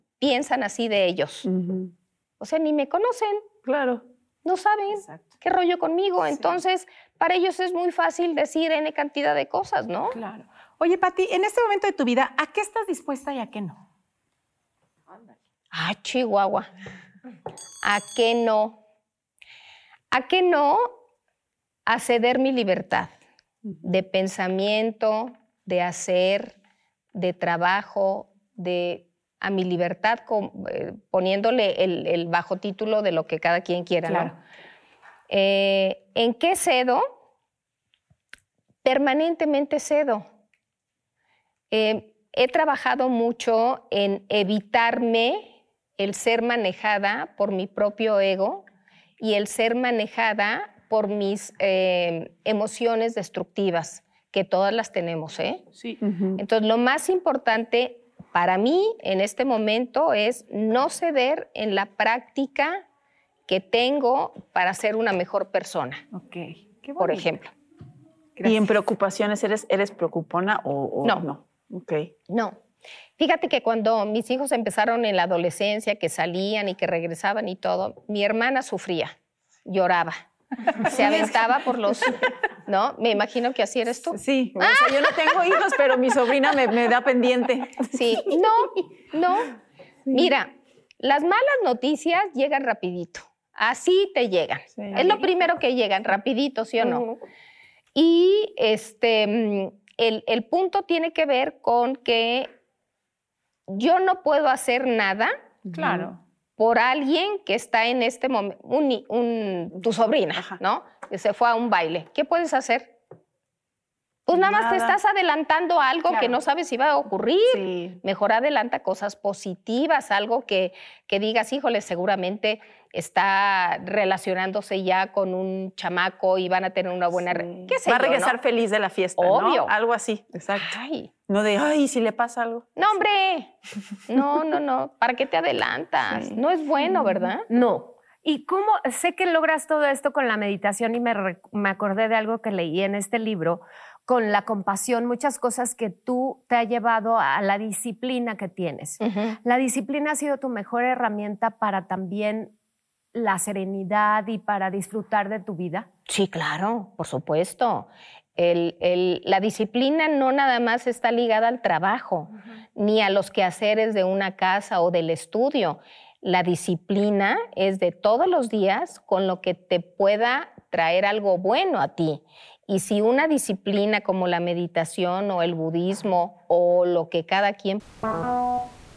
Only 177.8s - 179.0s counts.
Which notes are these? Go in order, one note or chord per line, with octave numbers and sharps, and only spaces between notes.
A3
E3
B3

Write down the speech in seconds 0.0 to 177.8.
piensan así de ellos. O sea, ni me conocen, Claro. no saben Exacto. qué rollo conmigo. Entonces, para ellos es muy fácil decir N cantidad de cosas, ¿no? Claro. Oye, Pati, en este momento de tu vida, ¿a qué estás dispuesta y a qué no? Ah, Chihuahua. ¿A qué no? ¿A qué no? A ceder mi libertad de pensamiento, de hacer, de trabajo, de a mi libertad, con- eh, poniéndole el, el bajo título de lo que cada quien quiera, Claro. ¿no? Eh, ¿En qué cedo? Permanentemente cedo. Eh, he trabajado mucho en evitarme el ser manejada por mi propio ego y el ser manejada por mis eh, emociones destructivas, que todas las tenemos, ¿eh? Sí. Entonces, lo más importante para mí en este momento es no ceder en la práctica que tengo para ser una mejor persona, Ok. Qué por ejemplo. ¿Y en preocupaciones eres, eres preocupona o, o No. no? Ok. No. Fíjate que cuando mis hijos empezaron en la adolescencia, que salían y que regresaban y todo, mi hermana sufría, lloraba, se aventaba por los... ¿No? Me imagino que así eres tú. Sí, o sea, yo no tengo hijos, pero mi sobrina me, me da pendiente. Sí, no, no. Mira, las malas noticias llegan rapidito. Así te llegan. Sí. Es lo primero que llegan, rapidito, ¿sí o no? Y este, el, el punto tiene que ver con que yo no puedo hacer nada Claro. Por alguien que está en este momento, un tu sobrina, Ajá. ¿no? Que se fue a un baile. ¿Qué puedes hacer? Pues nada, más te estás adelantando a algo que no sabes si va a ocurrir. Sí. Mejor adelanta cosas positivas, algo que, que digas, híjole, seguramente está relacionándose ya con un chamaco y van a tener una buena... Sí. ¿Qué sé Va a yo, regresar no? feliz de la fiesta, ¿no? Obvio. Algo así, exacto. Ay, No de, ay, si le pasa algo. no, hombre. No, no, no. ¿Para qué te adelantas? Sí. No es bueno, ¿verdad? No. ¿Y cómo sé que logras todo esto con la meditación? Y me, me acordé de algo que leí en este libro, con la compasión, muchas cosas que tú te ha llevado a la disciplina que tienes. La disciplina ha sido tu mejor herramienta para también la serenidad y para disfrutar de tu vida. Sí, claro, por supuesto. El- el- la disciplina no nada más está ligada al trabajo, ni a los quehaceres de una casa o del estudio. La disciplina es de todos los días con lo que te pueda traer algo bueno a ti. Y si una disciplina como la meditación o el budismo o lo que cada quien